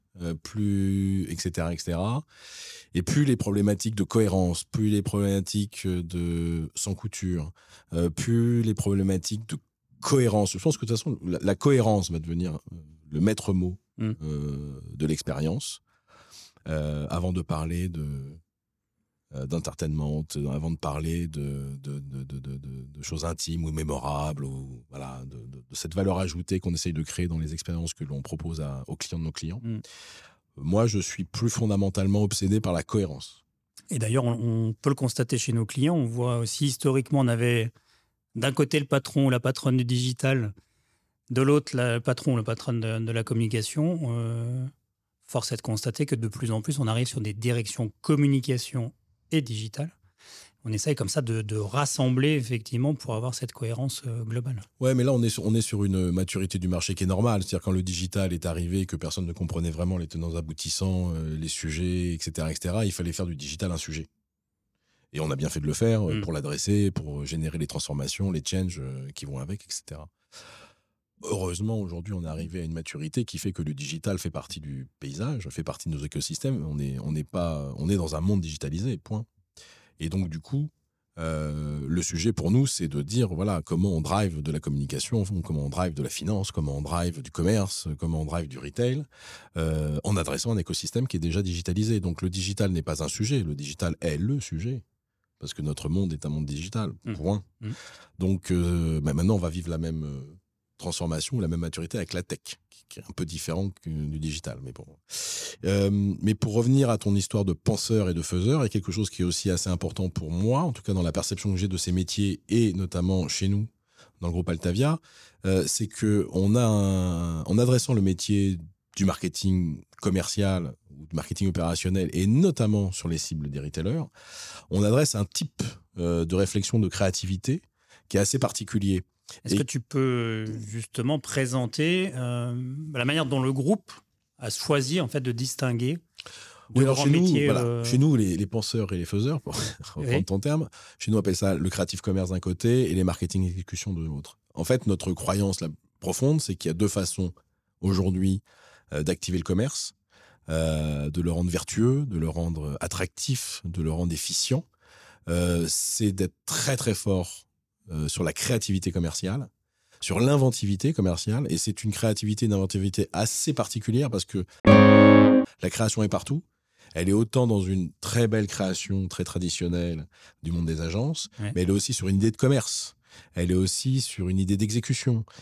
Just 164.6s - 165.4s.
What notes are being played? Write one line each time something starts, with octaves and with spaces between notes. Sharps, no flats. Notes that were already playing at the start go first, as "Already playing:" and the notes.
G#2 C4 D#4 C#5 D5